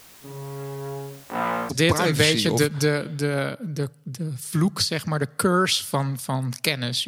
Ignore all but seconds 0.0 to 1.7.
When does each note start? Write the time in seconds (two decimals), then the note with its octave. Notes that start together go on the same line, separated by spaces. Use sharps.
0.24 C#3
1.30 A#1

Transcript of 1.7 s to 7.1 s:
is dit een beetje Of- de, de, de, de, de vloek, zeg maar, de curse van, van kennis